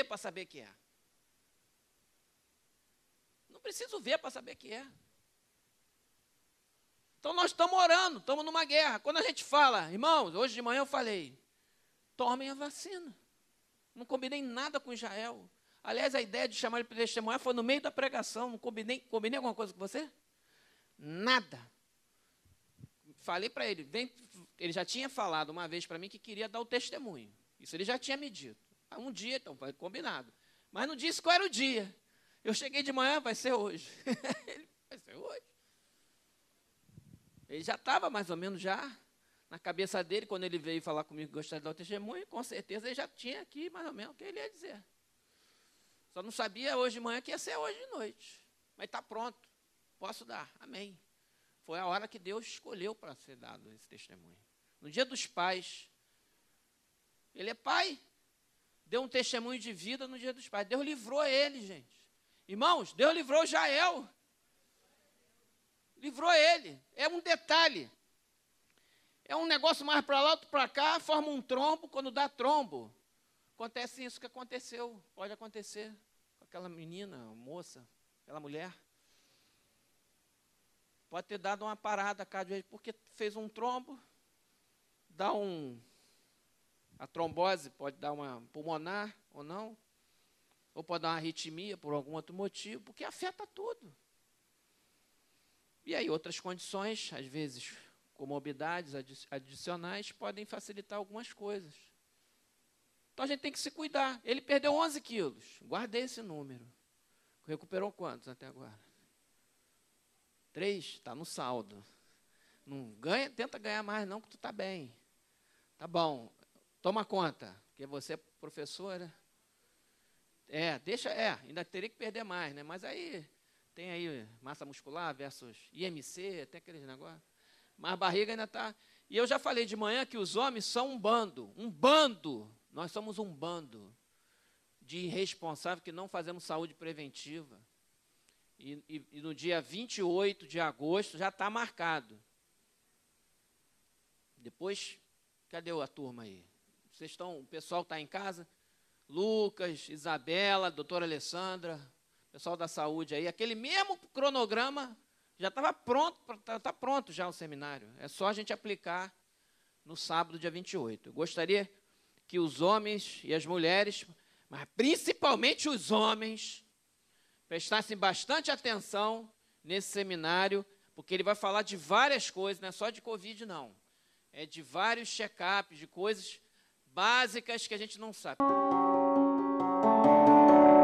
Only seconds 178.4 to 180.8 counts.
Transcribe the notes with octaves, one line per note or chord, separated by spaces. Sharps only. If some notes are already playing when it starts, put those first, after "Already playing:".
Already playing: C#4
G4
F#3
F#3
C#4
G4
F#3
A3
D3
D3
F#3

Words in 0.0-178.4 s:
para saber que é. Não preciso ver para saber que é. Então nós estamos orando, estamos numa guerra. Quando a gente fala, irmãos, hoje de manhã eu falei, tomem a vacina. Não combinei nada com Israel. Aliás, a ideia de chamar ele para testemunhar foi no meio da pregação. Não combinei, combinei alguma coisa com você? Nada. Falei para ele, vem, ele já tinha falado uma vez para mim que queria dar o testemunho. Isso ele já tinha me dito. Ah, um dia, então, foi combinado. Mas não disse qual era o dia. Eu cheguei de manhã, vai ser hoje. Ele, vai ser hoje. Ele já estava mais ou menos já na cabeça dele, quando ele veio falar comigo que gostaria de dar o testemunho, com certeza ele já tinha aqui mais ou menos o que ele ia dizer. Só não sabia hoje de manhã que ia ser hoje de noite. Mas está pronto. Posso dar. Amém. Foi a hora que Deus escolheu para ser dado esse testemunho. No dia dos pais, ele é pai deu um testemunho de vida no dia dos pais. Deus livrou ele, gente. Irmãos, Deus livrou Jael. Livrou ele. É um detalhe. É um negócio mais para lá, outro para cá, forma um trombo. Quando dá trombo, acontece isso que aconteceu. Pode acontecer com aquela menina, moça, aquela mulher. Pode ter dado uma parada cá, porque fez um trombo, dá um a trombose pode dar uma pulmonar ou não, ou pode dar uma arritmia por algum outro motivo, porque afeta tudo. E aí outras condições, às vezes comorbidades adicionais, podem facilitar algumas coisas. Então a gente tem que se cuidar. Ele perdeu 11 quilos, guardei esse número. Recuperou quantos até agora? Três, está no saldo. Não ganha, tenta ganhar mais não, que tu está bem. Tá bom. Toma conta, porque você é professora. É, deixa, é, ainda teria que perder mais, né? Mas aí tem aí massa muscular versus IMC, tem aqueles negócios. Mas a barriga ainda está. E eu já falei de manhã que os homens são um bando, um bando. Nós somos um bando de irresponsáveis que não fazemos saúde preventiva. E, e, e no dia 28 de agosto já está marcado. Depois, cadê a turma aí? Vocês estão, o pessoal está em casa? Lucas, Isabela, doutora Alessandra, pessoal da saúde aí, aquele mesmo cronograma já estava pronto, está tá pronto já o seminário. É só a gente aplicar no sábado, dia 28. Eu gostaria que os homens e as mulheres, mas principalmente os homens, prestassem bastante atenção nesse seminário, porque ele vai falar de várias coisas, não é só de Covid, não. É de vários check-ups, de coisas básicas que a gente não sabe.